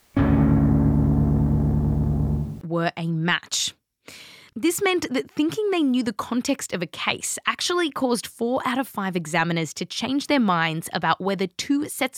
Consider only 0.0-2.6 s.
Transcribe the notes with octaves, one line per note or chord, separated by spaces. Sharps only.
G#1 D2 A2 C#4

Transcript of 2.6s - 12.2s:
were a match. This meant that thinking they knew the context of a case actually caused four out of five examiners to change their minds about whether two sets